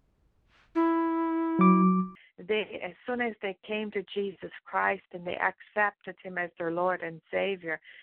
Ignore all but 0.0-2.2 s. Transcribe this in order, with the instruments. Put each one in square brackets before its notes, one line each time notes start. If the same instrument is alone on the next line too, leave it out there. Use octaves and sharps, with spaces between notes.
[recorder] E4
[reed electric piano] F#3 D6